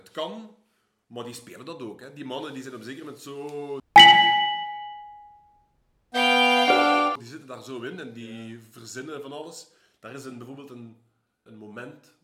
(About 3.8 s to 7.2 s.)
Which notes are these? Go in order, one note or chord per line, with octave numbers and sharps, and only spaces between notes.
G#5 B6 F#7
B3 F5 G5 G6
D4 B4 F#5